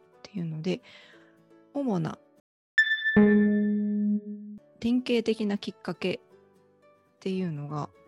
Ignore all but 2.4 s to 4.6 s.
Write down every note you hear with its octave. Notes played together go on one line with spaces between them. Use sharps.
A6
G#3